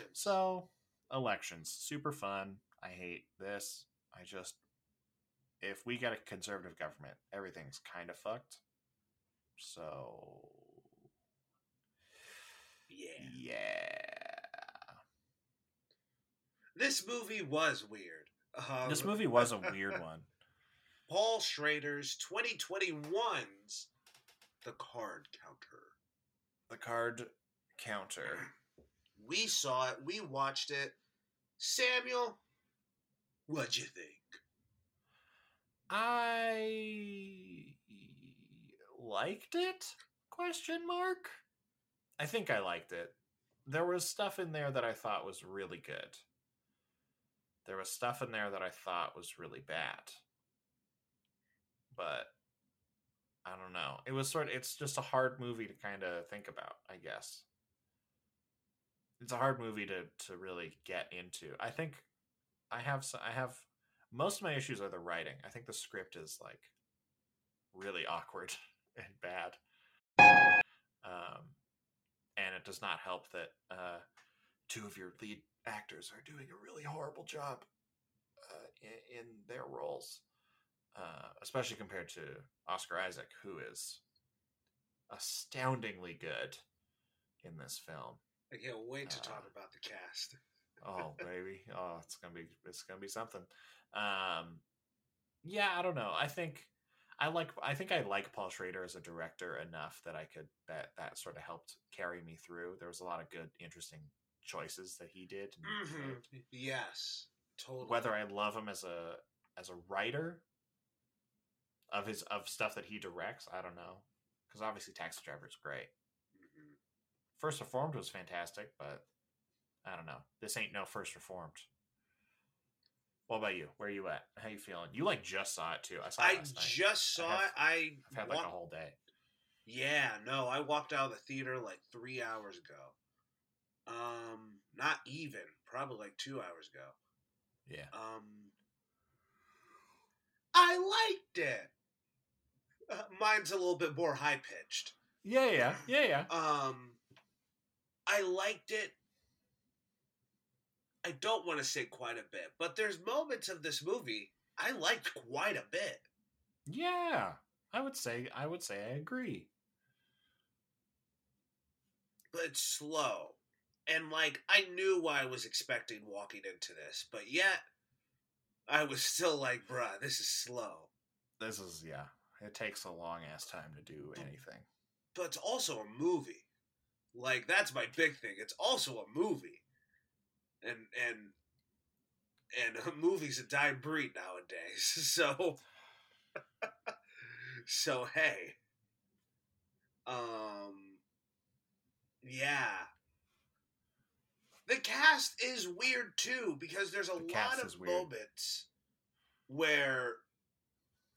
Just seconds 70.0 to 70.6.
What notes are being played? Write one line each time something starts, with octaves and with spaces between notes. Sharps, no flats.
G#5